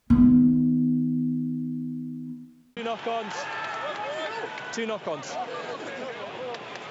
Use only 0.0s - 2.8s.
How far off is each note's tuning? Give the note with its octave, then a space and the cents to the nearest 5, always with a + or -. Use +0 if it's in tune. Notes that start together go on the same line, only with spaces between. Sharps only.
D#3 +25 B3 +15